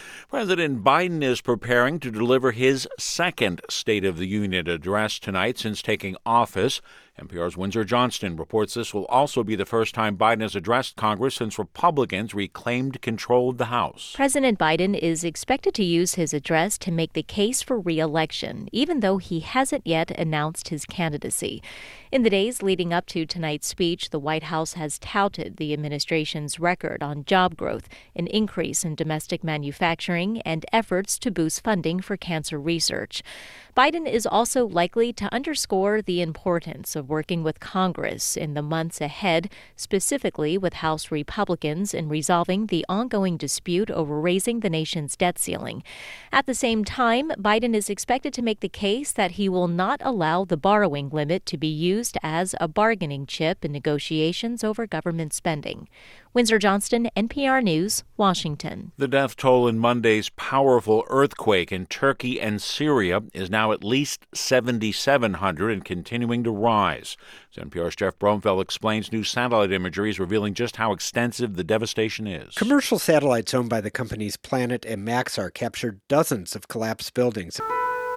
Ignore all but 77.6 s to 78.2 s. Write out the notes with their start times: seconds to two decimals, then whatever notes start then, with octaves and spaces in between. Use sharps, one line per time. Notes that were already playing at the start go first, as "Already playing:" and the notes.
Already playing: A4
77.69 B4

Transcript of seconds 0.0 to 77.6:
President Biden is preparing to deliver his second State of the Union address tonight since taking office. NPR's Windsor Johnston reports this will also be the first time Biden has addressed Congress since Republicans reclaimed control of the House. President Biden is expected to use his address to make the case for reelection, even though he hasn't yet announced his candidacy. In the days leading up to tonight's speech, the White House has touted the administration's record on job growth, an increase in domestic manufacturing, and efforts to boost funding for cancer research. Biden is also likely to underscore the importance of working with Congress in the months ahead, specifically with House Republicans in resolving the ongoing dispute over raising the nation's debt ceiling. At the same time, Biden is expected to make the case that he will not allow the borrowing limit to be used as a bargaining chip in negotiations over government spending. Windsor Johnston, NPR News, Washington. The death toll in Monday's powerful earthquake in Turkey and Syria is now at least 7,700 and continuing to rise. NPR's Geoff Brumfiel explains, new satellite imagery is revealing just how extensive the devastation is. Commercial satellites owned by the companies Planet and Maxar captured dozens of collapsed buildings